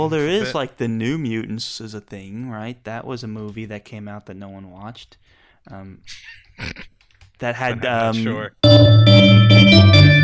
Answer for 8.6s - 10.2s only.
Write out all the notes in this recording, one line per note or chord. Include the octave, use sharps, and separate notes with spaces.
A2 D4 D5
A2
G3 D4 D5
A2
G3 D4 D5
G2 E4 E5
D3 D4 D5